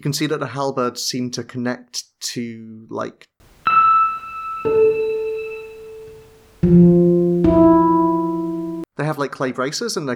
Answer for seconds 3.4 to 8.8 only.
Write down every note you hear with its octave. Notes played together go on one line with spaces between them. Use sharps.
E6
A4
F3
E4